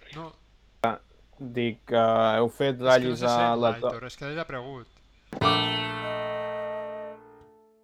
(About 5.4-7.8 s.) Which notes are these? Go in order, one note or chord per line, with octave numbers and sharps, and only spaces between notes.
A#1 A3 D6
D#5